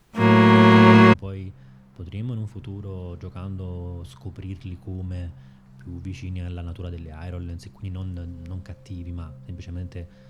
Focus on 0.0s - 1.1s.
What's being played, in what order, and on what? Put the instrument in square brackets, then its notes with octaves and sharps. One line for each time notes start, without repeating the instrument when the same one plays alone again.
[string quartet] A2 F#3 A#3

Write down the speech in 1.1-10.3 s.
poi, potremmo in un futuro giocando scoprirli come più vicini alla natura delle Ironlands e quindi non, non cattivi, ma semplicemente